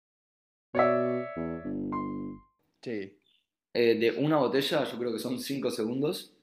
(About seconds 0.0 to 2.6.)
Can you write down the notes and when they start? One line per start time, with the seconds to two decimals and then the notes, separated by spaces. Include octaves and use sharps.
0.75 B2 C#5 D5 E5
1.36 E2
1.64 G1
1.92 C6